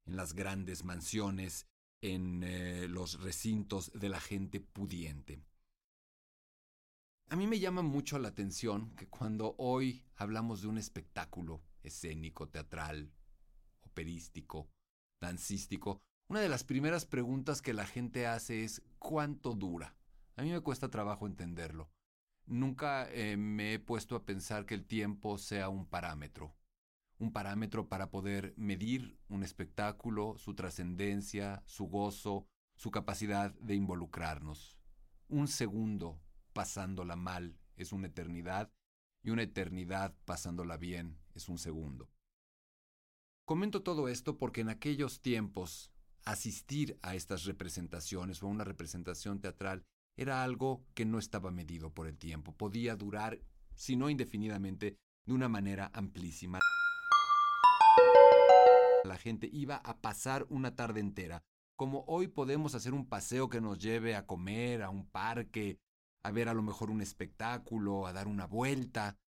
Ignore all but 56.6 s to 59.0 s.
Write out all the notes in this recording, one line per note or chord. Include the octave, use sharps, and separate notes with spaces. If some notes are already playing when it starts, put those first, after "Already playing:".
F6
D6
B5
A5
B4
C#5
C#5
F#5
B4